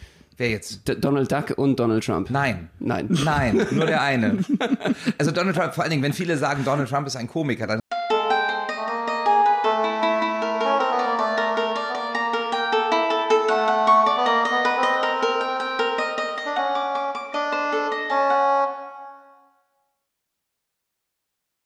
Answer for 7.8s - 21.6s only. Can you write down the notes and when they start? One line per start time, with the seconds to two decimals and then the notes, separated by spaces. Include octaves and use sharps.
7.91 F5
8.10 G#3 A4
8.30 G5
8.49 C5
8.69 D#5
8.77 A3
8.88 A#3 D#5
9.07 D#5
9.26 G#4
9.46 B4
9.64 A3 A4
9.84 E4
10.03 E4
10.22 E4
10.42 A#4
10.61 C#4 A#4
10.78 C4 A#4
10.91 B3
10.99 D5
11.05 A#3
11.18 A3 D5
11.38 A#4
11.57 A#4
11.76 D5
11.90 B3
11.95 A#3 D5
12.15 A#5
12.33 A#4
12.52 G5
12.72 A4
12.92 E4
13.10 A4
13.30 A4
13.48 A3 F#5
13.68 F#5
13.87 C#6
14.06 D5
14.17 B3
14.26 A#3 D#5
14.45 D#5
14.51 B3
14.65 B4
14.77 C4
14.83 D#5
15.03 A#4
15.22 A#4
15.41 G5
15.60 G5
15.79 A#4
15.98 D#5
16.18 D#5
16.38 D#5
16.46 D4
16.56 C#4 F#5
16.75 D6
16.95 D6
17.15 D6
17.34 D4 D#5
17.52 C5
17.72 A4
17.92 D#5
18.10 C#4 A5
18.30 F#5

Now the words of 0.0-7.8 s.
Wer jetzt? D Donald Duck und Donald Trump. Nein. Nein. Nein, nur der eine. Also Donald Trump, vor allen Dingen, wenn viele sagen, Donald Trump ist ein Komiker, dann